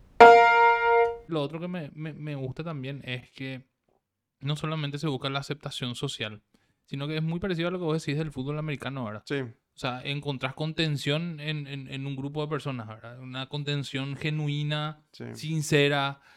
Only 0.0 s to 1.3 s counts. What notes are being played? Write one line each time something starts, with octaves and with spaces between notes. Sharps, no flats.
A#4 F5